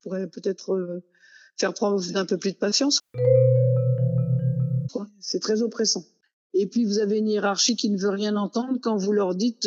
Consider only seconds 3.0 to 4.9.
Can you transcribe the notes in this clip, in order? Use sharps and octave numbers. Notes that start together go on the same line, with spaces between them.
B2 B4
C5
B2
E3 C#5
C3
E3
C3
E3
C3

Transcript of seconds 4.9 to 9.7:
quoi. C'est très oppressant. Et puis vous avez une hiérarchie qui ne veut rien entendre quand vous leur dites